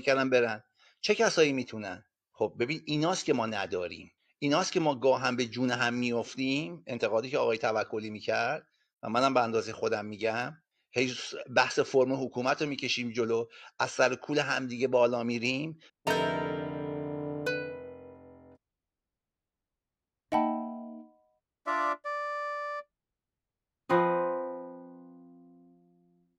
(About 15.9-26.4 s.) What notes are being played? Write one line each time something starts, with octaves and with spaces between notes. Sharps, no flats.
F1 D3 E4 A4 A#4 D#5 A#5 G6
B4
A#3 D#4 D#5 E5 F#5 G5 A5 B5
D4 F4 D5 E5
D5
F3 C4 B4 D#5